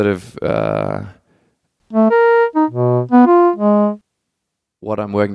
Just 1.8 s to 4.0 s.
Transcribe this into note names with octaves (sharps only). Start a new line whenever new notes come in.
A3
A#4
D#4
B2
B3
F4
G#3